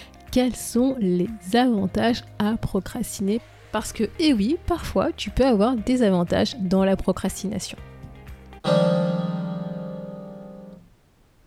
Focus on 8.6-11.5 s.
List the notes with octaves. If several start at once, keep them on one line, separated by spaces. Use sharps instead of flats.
D#3 F3 G3 G#3 C4 D4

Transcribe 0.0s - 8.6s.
quels sont les avantages à procrastiner parce que, eh oui, parfois, tu peux avoir des avantages dans la procrastination.